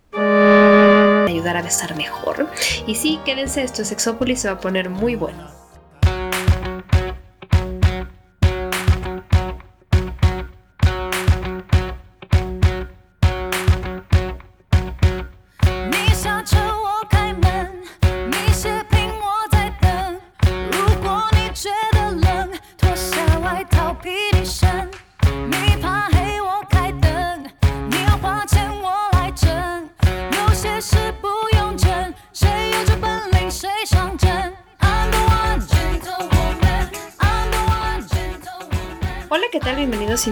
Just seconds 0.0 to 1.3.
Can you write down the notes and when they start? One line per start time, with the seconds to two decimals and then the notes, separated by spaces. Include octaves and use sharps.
0.18 G#3 D5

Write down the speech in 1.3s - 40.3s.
ayudar a besar mejor. Y sí, quédense, esto es Sexópolis, se va a poner muy bueno. Y